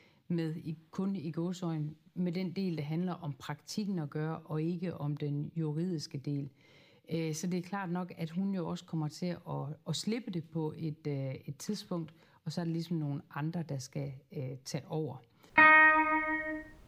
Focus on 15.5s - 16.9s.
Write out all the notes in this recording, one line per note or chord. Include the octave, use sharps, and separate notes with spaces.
D#4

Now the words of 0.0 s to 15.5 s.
med i, kun i gåsøjen med den del, der handler om praktikken at gøre, og ikke om den juridiske del. Øh, så det er klart nok, at hun jo også kommer til at, at slippe det på et, øh, et tidspunkt, og så er det ligesom nogle andre, der skal øh, tage over.